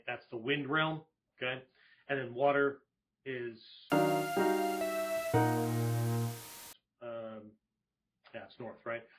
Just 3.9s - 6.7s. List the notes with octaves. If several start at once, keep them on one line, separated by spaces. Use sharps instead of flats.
D#3 F#3 D4 F5
G3 D#4 F#4
E5
A#2 D#4 A#4 F#5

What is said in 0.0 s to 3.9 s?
That's the wind realm, okay, and then water is